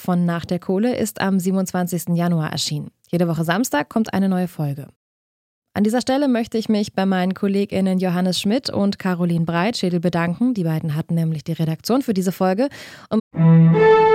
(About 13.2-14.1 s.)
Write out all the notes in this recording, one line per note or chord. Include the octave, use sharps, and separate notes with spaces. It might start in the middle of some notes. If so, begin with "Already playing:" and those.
E3
A4